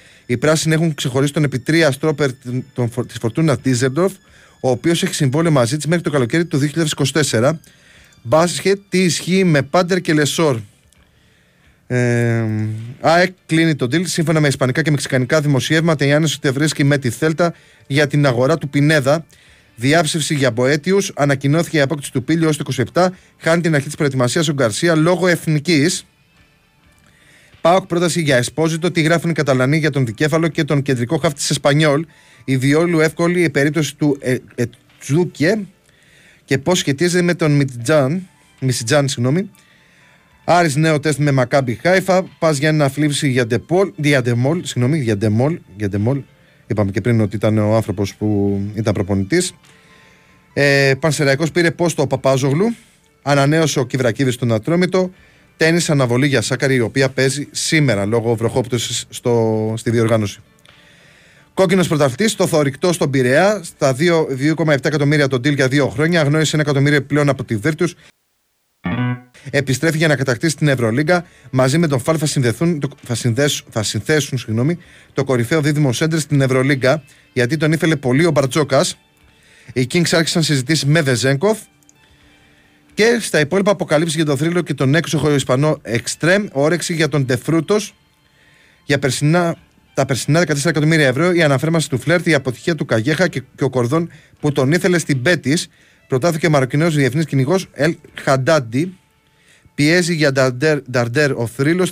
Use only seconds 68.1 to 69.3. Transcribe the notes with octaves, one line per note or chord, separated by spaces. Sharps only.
F2
A#2
B2